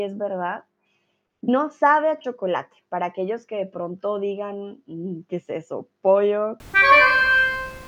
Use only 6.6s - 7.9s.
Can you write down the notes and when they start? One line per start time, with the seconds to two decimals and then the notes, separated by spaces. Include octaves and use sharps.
6.75 G4
6.83 C#5
6.92 D5
7.00 C5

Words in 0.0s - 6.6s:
es verdad no sabe a chocolate. Para aquellos que de pronto digan, mm, ¿qué es eso? Pollo